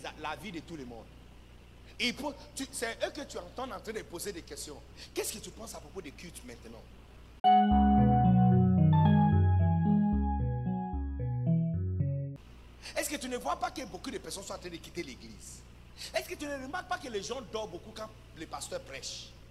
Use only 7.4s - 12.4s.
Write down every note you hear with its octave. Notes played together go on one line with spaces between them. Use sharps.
G#3 F#5
C#2
B2
F#3
F#2
D#3
A5
G#3 G#5
F#2
E3
G#3
C#2
B2
F#3
C#2
B2
E3
F#2
C#3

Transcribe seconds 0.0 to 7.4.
la vie de tout le monde. C'est eux que tu entends en train de poser des questions. Qu'est-ce que tu penses à propos des cultes maintenant?